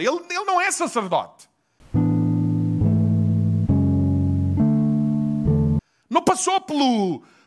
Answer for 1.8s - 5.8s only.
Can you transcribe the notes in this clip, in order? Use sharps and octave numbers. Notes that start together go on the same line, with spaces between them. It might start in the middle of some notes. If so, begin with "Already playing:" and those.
A2 E3 B3 D4
G#2 E3 A3
F#2 C#3 G#3 C#4
D3 A3 D4
E2 D3 A3